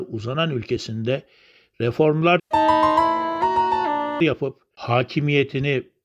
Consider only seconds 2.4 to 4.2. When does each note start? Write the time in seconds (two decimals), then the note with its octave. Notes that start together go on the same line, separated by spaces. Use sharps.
2.53 D#4 A5
2.68 B5
2.83 C6
2.97 E4 B5
3.42 F#4 A#5
3.56 A#5
3.72 A5
3.86 D4